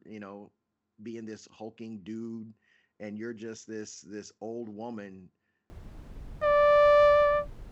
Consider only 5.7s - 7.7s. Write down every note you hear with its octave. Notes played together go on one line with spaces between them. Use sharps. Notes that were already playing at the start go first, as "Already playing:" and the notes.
D5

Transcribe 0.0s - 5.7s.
You know, being this hulking dude, and you're just this this old woman